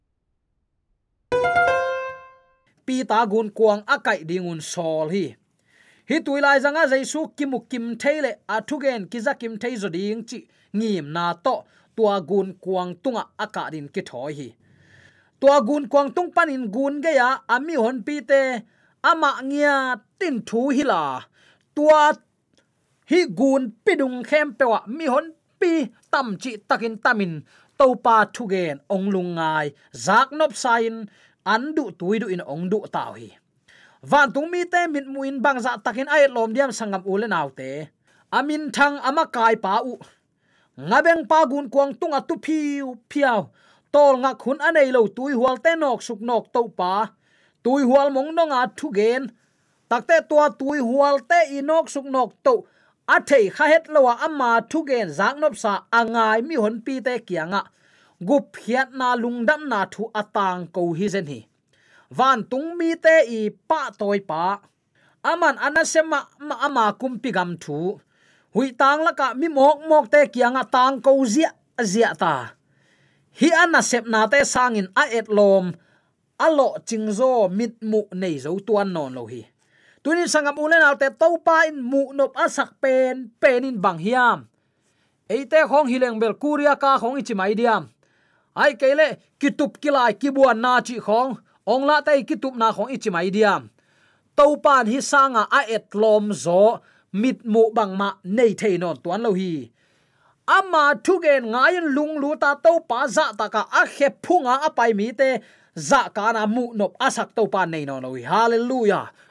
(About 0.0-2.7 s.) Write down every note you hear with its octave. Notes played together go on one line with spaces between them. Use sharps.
B4
F5
F5
C5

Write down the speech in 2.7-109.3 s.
Pi ta gun kwang akai dingun sol hi hi tuilai zanga jaisu kimu kim theile athugen kiza kim thei zo ding chi, ngim na to, tua gun kuang tunga aka din ki thoi hi. Tua gun kuang tung panin gun ge ya ami hon pi te ama ngia tin thu hi la. Tua hi gun pidung khem pewa mi hon pi tam chi takin tamin, to pa thugen ong lungai zak nop sain an du tuidu in ong du taw hi van tung mi te min muin bang za takin ai lom diam sangam ule naw te. Amin thang ama kai pa u. Ngabeng pa gun kuang tunga tu phiu phiao tol nga khun anei lo tui hual te nok suk nok to pa. Tui hual mong no nga thu gen. Takte tua tui hual te inok suk nok to. A thei kha het lo ama thu gen zang nop sa angai mi hon pi te kianga. Gup hiat na lungdam na thu atang ko hi zen hi van tung mi te i pa toy pa. Aman anasema ma ama kumpi gam thu. Hui tang laka mi mok mok te kianga tang ko zia zia ta. Hi anasep na te sangin a et lom. Alo chingzo mit mu nei zo tuan non lo hi. Tunin sangam ulen alte to pa in mu nop asak pen penin bang hiam. Eite khong hileng bel kuria ka khong ichi mai diam. Ai kele kitup kilai kibuan na chi khong ong la tai ki tup na khong ichi mai diam to pan hi sanga a et lom zo, mit mu bang ma nei thei non tuan lo hi. Ama thugen ngayon lung lu ta to pa za ta ka a khe phunga a pai mi te, za ka na mu nop asak to pa nei no no hallelujah!